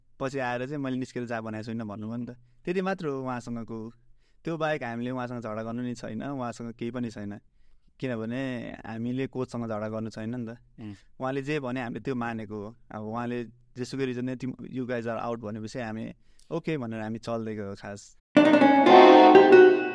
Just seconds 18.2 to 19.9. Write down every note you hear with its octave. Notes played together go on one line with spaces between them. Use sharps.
D4
D#4
D4
C#4
A3 C4 D#4 F4 F#4
G4
F#4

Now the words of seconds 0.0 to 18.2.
पछि आएर चाहिँ मैले निस्केर जा भनेको छुइनँ भन्नुभयो नि त। त्यति मात्र हो उहाँसँगको। त्यो बाहेक हामीले उहाँसँग झगडा गर्नु नि छैन उहाँसँग केही पनि छैन। किनभने हामीले कोचसँग झगडा गर्नु छैन नि त। उहाँले जे भने हामीले त्यो मानेको हो। अब उहाँले जेसुकै रिजन तिम यु गाइज आर आउट भनेपछि हामी ओके भनेर हामी चल्दै गयो खास।